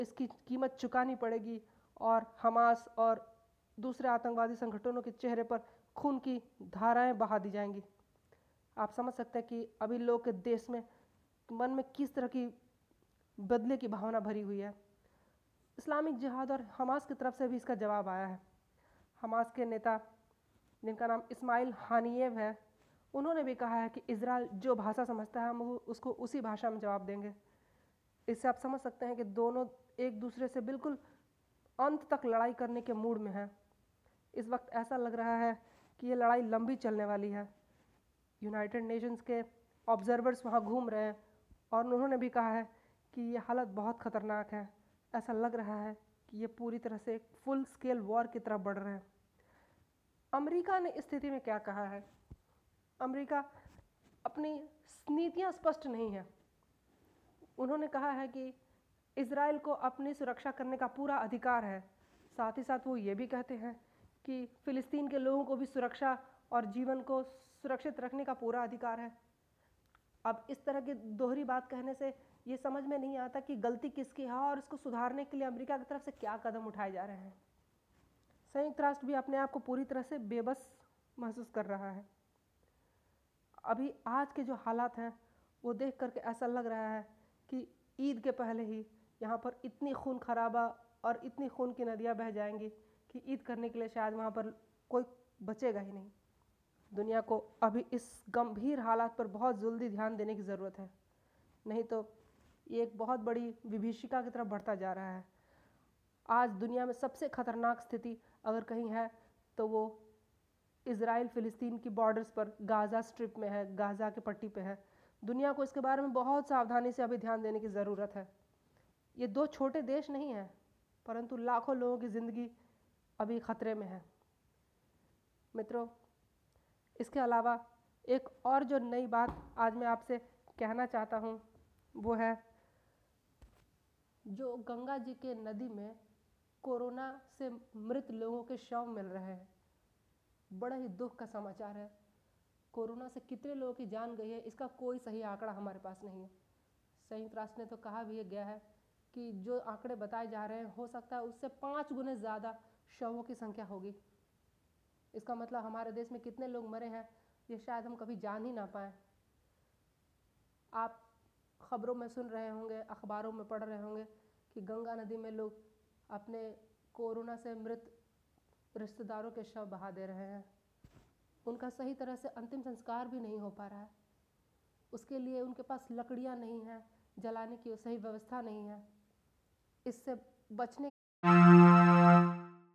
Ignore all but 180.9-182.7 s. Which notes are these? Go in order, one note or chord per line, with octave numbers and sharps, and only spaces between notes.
F3 E6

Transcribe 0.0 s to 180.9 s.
इसकी कीमत चुकानी पड़ेगी और हमास और दूसरे आतंकवादी संगठनों के चेहरे पर खून की धाराएँ बहा दी जाएँगी। आप समझ सकते हैं कि अभी लोग के देश में, मन में किस तरह की बदले की भावना भरी हुई है। इस्लामिक जिहाद और हमास की तरफ़ से भी इसका जवाब आया है। हमास के नेता, जिनका नाम इस्माइल हानियेव है, उन्होंने भी कहा है कि इसराइल जो भाषा समझता है, हम उसको उसी भाषा में जवाब देंगे। इससे आप समझ सकते हैं कि दोनों एक दूसरे से बिल्कुल अंत तक लड़ाई करने के मूड में है। इस वक्त ऐसा लग रहा है कि ये लड़ाई लंबी चलने वाली है। यूनाइटेड नेशंस के ऑब्जर्वर्स वहाँ घूम रहे हैं और उन्होंने भी कहा है कि ये हालत बहुत ख़तरनाक है। ऐसा लग रहा है कि ये पूरी तरह से एक फुल स्केल वॉर की तरफ़ बढ़ रहे हैं। अमेरिका ने स्थिति में क्या कहा है? अमेरिका अपनी नीतियाँ स्पष्ट नहीं है। उन्होंने कहा है कि इसराइल को अपनी सुरक्षा करने का पूरा अधिकार है। साथ ही साथ वो ये भी कहते हैं कि फ़िलिस्तीन के लोगों को भी सुरक्षा और जीवन को सुरक्षित रखने का पूरा अधिकार है। अब इस तरह की दोहरी बात कहने से ये समझ में नहीं आता कि गलती किसकी है और इसको सुधारने के लिए अमेरिका की तरफ़ से क्या कदम उठाए जा रहे हैं। संयुक्त राष्ट्र भी अपने आप को पूरी तरह से बेबस महसूस कर रहा है। अभी आज के जो हालात हैं, वो देख करके ऐसा लग रहा है कि ईद के पहले ही यहाँ पर इतनी खून खराबा और इतनी खून की नदियाँ बह जाएँगी कि ईद करने के लिए शायद वहाँ पर कोई बचेगा ही नहीं। दुनिया को अभी इस गंभीर हालात पर बहुत जल्दी ध्यान देने की ज़रूरत है। नहीं तो ये एक बहुत बड़ी विभीषिका की तरफ़ बढ़ता जा रहा है। आज दुनिया में सबसे खतरनाक स्थिति अगर कहीं है तो वो इसराइल फ़िलिस्तीन की बॉर्डर्स पर गाज़ा स्ट्रिप में है, गाज़ा के पट्टी पे है। दुनिया को इसके बारे में बहुत सावधानी से अभी ध्यान देने की ज़रूरत है। ये दो छोटे देश नहीं हैं, परंतु लाखों लोगों की ज़िंदगी अभी ख़तरे में है। मित्रों, इसके अलावा एक और जो नई बात आज मैं आपसे कहना चाहता हूँ, वो है जो गंगा जी के नदी में कोरोना से मृत लोगों के शव मिल रहे हैं। बड़ा ही दुख का समाचार है। कोरोना से कितने लोगों की जान गई है, इसका कोई सही आंकड़ा हमारे पास नहीं है। संयुक्त राष्ट्र ने तो कहा भी गया है कि जो आंकड़े बताए जा रहे हैं, हो सकता है उससे पाँच गुने ज़्यादा शवों की संख्या होगी। इसका मतलब हमारे देश में कितने लोग मरे हैं, ये शायद हम कभी जान ही ना पाए। आप खबरों में सुन रहे होंगे, अखबारों में पढ़ रहे होंगे कि गंगा नदी में लोग अपने कोरोना से मृत रिश्तेदारों के शव बहा दे रहे हैं। उनका सही तरह से अंतिम संस्कार भी नहीं हो पा रहा है। उसके लिए उनके पास लकड़ियाँ नहीं हैं, जलाने की सही व्यवस्था नहीं है। इससे बचने